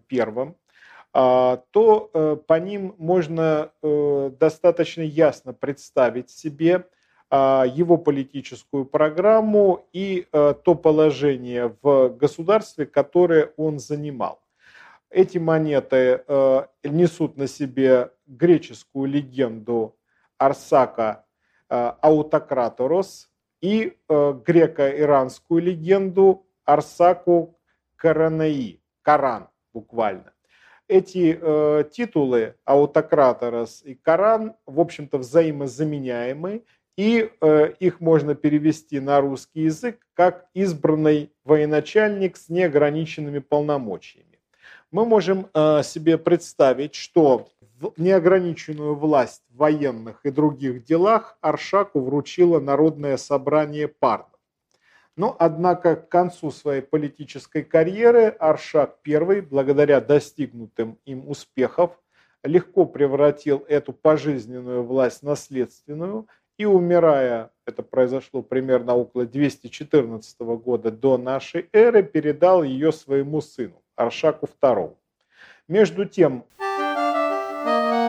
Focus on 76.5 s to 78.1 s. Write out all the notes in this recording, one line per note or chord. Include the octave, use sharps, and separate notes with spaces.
G4 A5
D4 G5
D4 F5
D4 E5
G4
D4
A#3 D#5
A#3
F#5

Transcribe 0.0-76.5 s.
первым, а, то э, по ним можно э, достаточно ясно представить себе его политическую программу и то положение в государстве, которое он занимал. Эти монеты э, несут на себе греческую легенду Арсака Аутократорос и греко-иранскую легенду Арсаку Каранаи, Коран буквально. Эти э, титулы Аутократорос и Коран, в общем-то, взаимозаменяемы, и э, их можно перевести на русский язык как избранный военачальник с неограниченными полномочиями мы можем э, себе представить, что неограниченную власть в военных и других делах Аршаку вручило Народное собрание Парнов. Но, однако, к концу своей политической карьеры Аршак I, благодаря достигнутым им успехов, легко превратил эту пожизненную власть в наследственную и, умирая, это произошло примерно около 214 года до нашей эры, передал ее своему сыну. Аршаку II. Между тем,